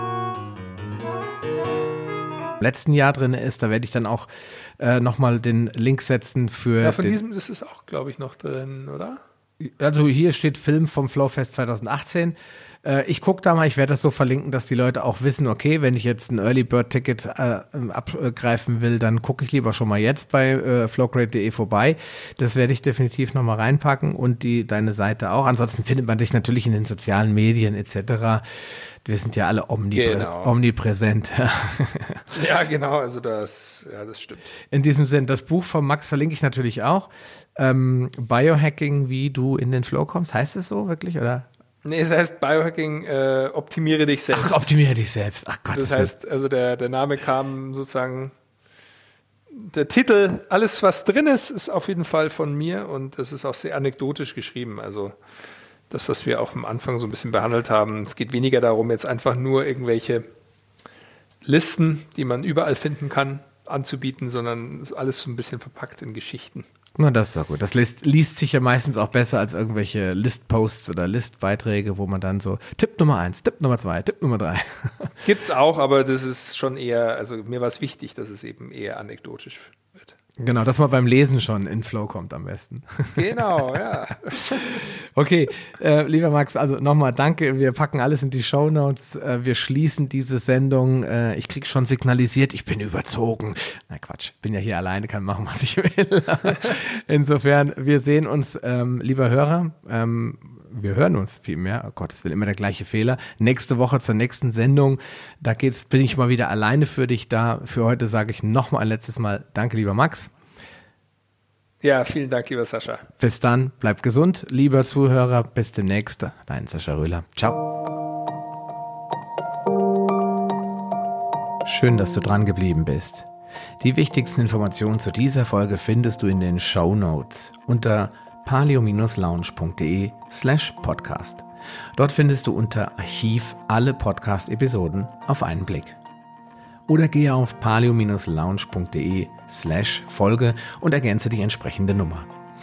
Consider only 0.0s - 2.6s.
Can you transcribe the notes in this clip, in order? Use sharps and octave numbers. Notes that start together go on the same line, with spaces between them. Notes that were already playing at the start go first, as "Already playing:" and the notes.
Already playing: A#2 F#4
G#2
F#2
G#2
B2
A#2 E4
F#4
B2 G#4
B2 D#3
E4
B2 D#3 F#4
G#4
D#4
E4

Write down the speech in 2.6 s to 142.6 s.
letzten Jahr drin ist. Da werde ich dann auch äh, nochmal den Link setzen für. Ja, von diesem ist auch, glaube ich, noch drin, oder? Also hier steht Film vom Flowfest 2018. Äh, ich gucke da mal, ich werde das so verlinken, dass die Leute auch wissen, okay, wenn ich jetzt ein Early Bird Ticket äh, abgreifen will, dann gucke ich lieber schon mal jetzt bei äh, flowgrade.de vorbei. Das werde ich definitiv nochmal reinpacken und die deine Seite auch. Ansonsten findet man dich natürlich in den sozialen Medien etc. Wir sind ja alle omniprä genau. omnipräsent. ja, genau, also das, ja, das stimmt. In diesem Sinn, das Buch von Max verlinke ich natürlich auch. Ähm, Biohacking, wie du in den Flow kommst, heißt es so wirklich, oder? Nee, es heißt Biohacking, äh, optimiere dich selbst. Ach, optimiere dich selbst. Ach Gott. Das heißt, also der, der Name kam sozusagen, der Titel, alles was drin ist, ist auf jeden Fall von mir und das ist auch sehr anekdotisch geschrieben. Also das, was wir auch am Anfang so ein bisschen behandelt haben. Es geht weniger darum, jetzt einfach nur irgendwelche Listen, die man überall finden kann, anzubieten, sondern alles so ein bisschen verpackt in Geschichten. Na, das ist doch gut. Das liest, liest sich ja meistens auch besser als irgendwelche Listposts oder Listbeiträge, wo man dann so Tipp Nummer eins, Tipp Nummer zwei, Tipp Nummer drei. Gibt's auch, aber das ist schon eher, also mir war es wichtig, dass es eben eher anekdotisch Genau, dass man beim Lesen schon in Flow kommt am besten. Genau, ja. okay, äh, lieber Max, also nochmal danke. Wir packen alles in die Show Notes. Äh, wir schließen diese Sendung. Äh, ich krieg schon signalisiert, ich bin überzogen. Na Quatsch, bin ja hier alleine, kann machen, was ich will. Insofern, wir sehen uns, ähm, lieber Hörer. Ähm, wir hören uns viel mehr. Oh Gott, es will immer der gleiche Fehler. Nächste Woche zur nächsten Sendung. Da geht's, bin ich mal wieder alleine für dich da. Für heute sage ich nochmal ein letztes Mal Danke, lieber Max. Ja, vielen Dank, lieber Sascha. Bis dann, bleib gesund, lieber Zuhörer. Bis demnächst. Dein Sascha Röhler. Ciao. Schön, dass du dran geblieben bist. Die wichtigsten Informationen zu dieser Folge findest du in den Show Notes unter palio-lounge.de slash podcast. Dort findest du unter Archiv alle Podcast-Episoden auf einen Blick. Oder gehe auf palio-lounge.de slash Folge und ergänze die entsprechende Nummer.